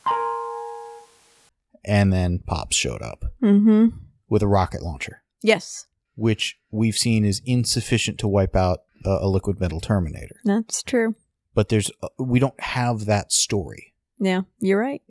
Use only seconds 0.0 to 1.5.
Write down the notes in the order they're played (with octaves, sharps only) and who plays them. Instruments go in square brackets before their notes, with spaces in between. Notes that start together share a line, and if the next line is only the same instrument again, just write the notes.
[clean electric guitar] A#4 G#5 A#5 C6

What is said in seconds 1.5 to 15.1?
and then Pops showed up. Mm-hmm. with a rocket launcher, Yes, which we've seen is insufficient to wipe out uh, a liquid metal Terminator. that's true. But there's uh, we don't have that story, Yeah, you're right.